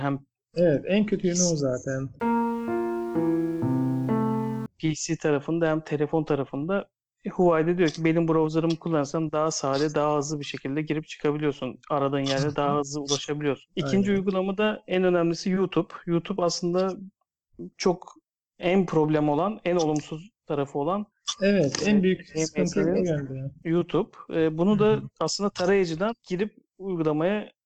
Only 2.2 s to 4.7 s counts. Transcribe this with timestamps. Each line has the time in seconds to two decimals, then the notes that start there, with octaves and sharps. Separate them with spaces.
2.21 A#3
2.68 F4
3.15 E3
3.62 C3
4.09 A3